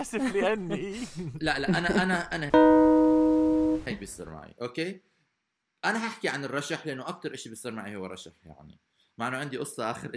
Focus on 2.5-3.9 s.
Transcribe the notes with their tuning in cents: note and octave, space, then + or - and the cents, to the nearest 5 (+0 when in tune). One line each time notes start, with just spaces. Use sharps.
D#4 +0 B4 +0